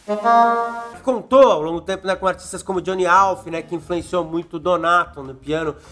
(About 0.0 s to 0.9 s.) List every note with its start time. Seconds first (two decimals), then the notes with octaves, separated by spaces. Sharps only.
0.09 G#3
0.24 A#3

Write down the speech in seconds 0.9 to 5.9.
que contou ao longo do tempo né, com artistas como Johnny Alf, né, que influenciou muito Donato no piano,